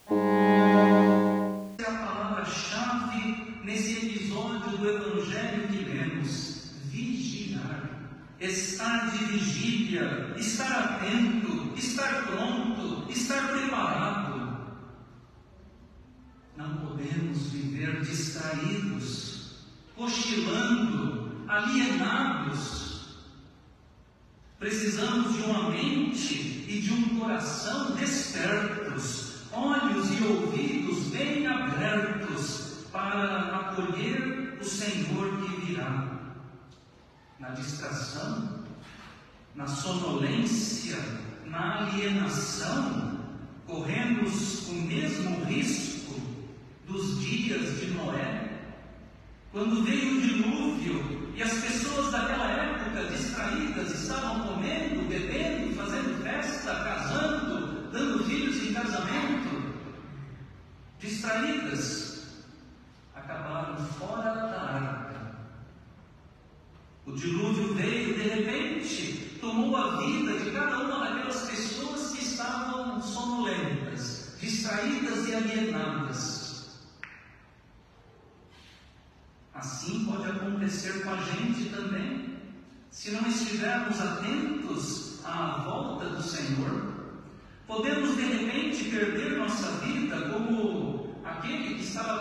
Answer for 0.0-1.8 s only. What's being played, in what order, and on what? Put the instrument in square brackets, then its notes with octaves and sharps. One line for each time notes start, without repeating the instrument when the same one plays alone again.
[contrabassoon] G#2 [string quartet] G3 G#3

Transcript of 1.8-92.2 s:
é a palavra-chave nesse episódio do Evangelho que lemos: vigiar. Estar de vigília, estar atento, estar pronto, estar preparado. Não podemos viver distraídos, cochilando, alienados. Precisamos de uma mente e de um coração despertos, olhos e ouvidos bem abertos para acolher o Senhor que virá. Na distração, na sonolência, na alienação, corremos o mesmo risco dos dias de Noé, quando veio o dilúvio e as pessoas daquela época, distraídas, estavam comendo, bebendo, fazendo festa, casando, dando filhos em casamento. Distraídas, acabaram fora da arca. O dilúvio veio de repente, tomou a vida de cada uma daquelas pessoas que estavam sonolentas, distraídas e alienadas. Assim pode acontecer com a gente também, se não estivermos atentos à volta do Senhor. Repente perder nossa vida como aquele que estava